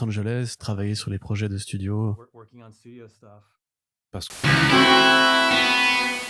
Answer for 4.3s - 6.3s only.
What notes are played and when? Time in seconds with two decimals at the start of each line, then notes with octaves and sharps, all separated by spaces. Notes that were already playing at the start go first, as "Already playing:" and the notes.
4.44 C#2 D#3
4.70 A3 C4 E4 F#4
5.52 B3